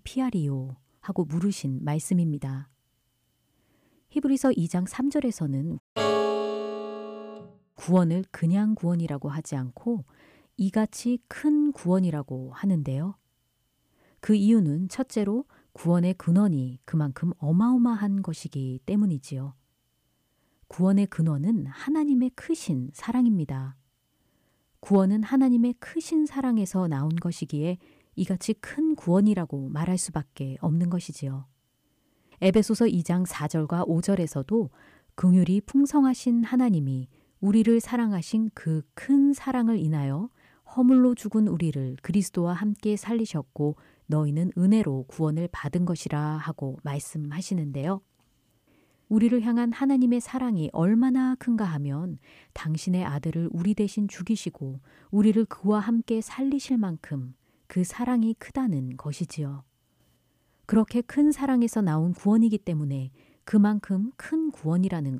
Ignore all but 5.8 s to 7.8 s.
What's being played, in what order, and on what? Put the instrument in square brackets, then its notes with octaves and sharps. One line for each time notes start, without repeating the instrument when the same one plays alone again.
[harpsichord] A3 C#4 D4 G#4 F#5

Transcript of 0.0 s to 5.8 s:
피하리요? 하고 물으신 말씀입니다. 히브리서 2장 3절에서는